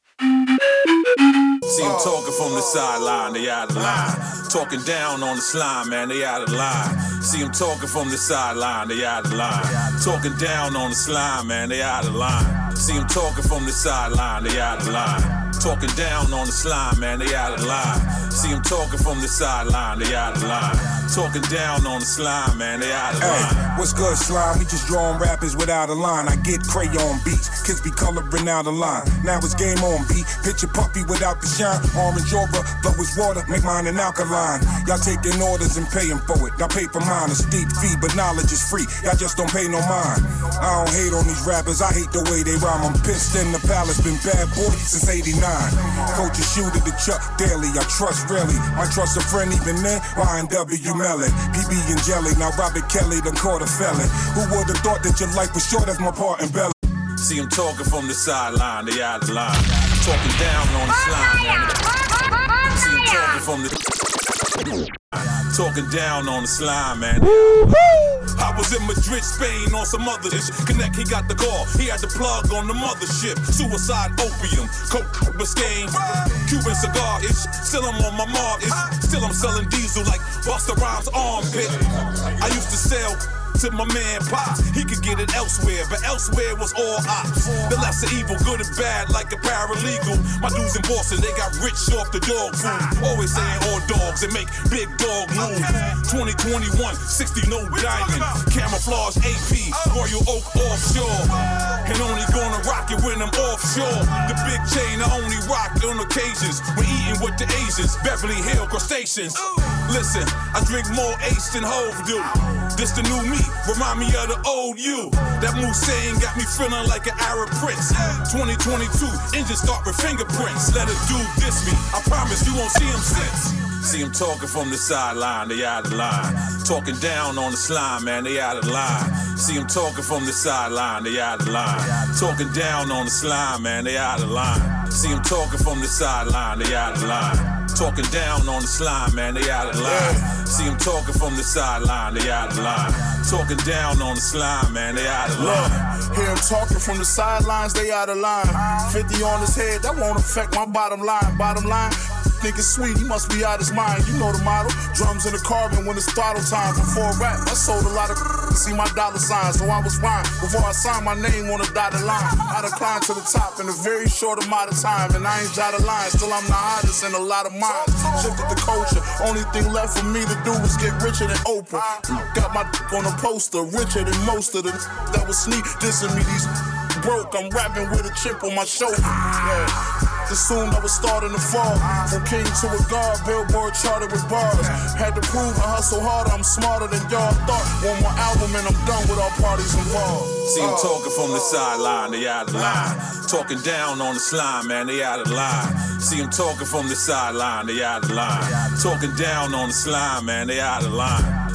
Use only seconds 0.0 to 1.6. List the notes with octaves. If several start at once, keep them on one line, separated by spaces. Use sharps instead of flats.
C4
C4
C#5
E4
B4
C#4
C#4